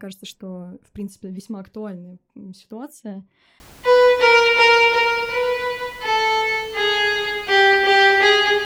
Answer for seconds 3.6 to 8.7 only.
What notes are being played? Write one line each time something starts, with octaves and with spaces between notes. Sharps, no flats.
B4
A#4
A#4
A#4
B4
A4
G#4
G4
G4
G#4